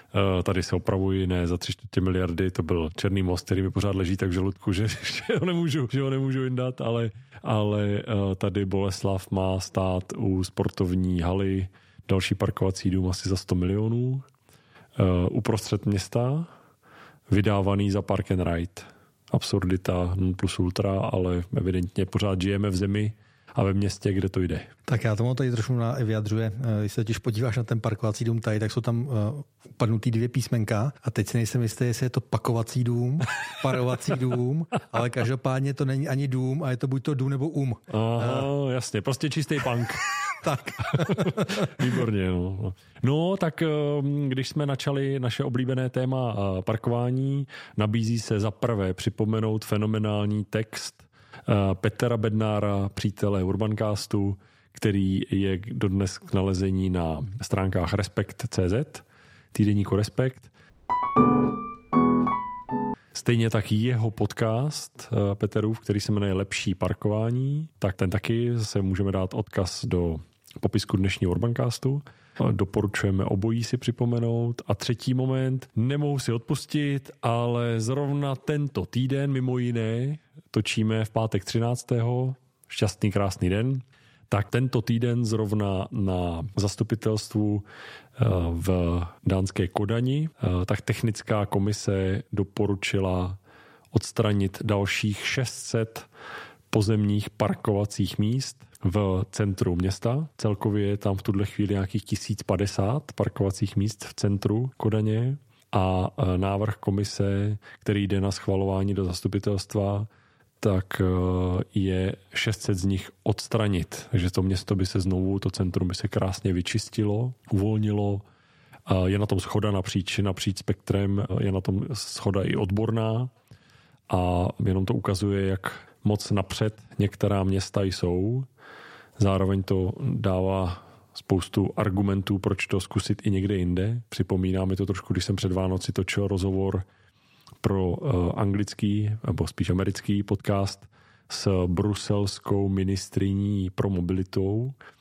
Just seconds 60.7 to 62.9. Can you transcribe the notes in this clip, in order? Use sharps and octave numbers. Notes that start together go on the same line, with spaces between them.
B5
C#6
E1 D2 D3 G#3 B3 D6
E2 B2 G#3 B3 C#6
C#6
B5
C#3 G#3 B3 A5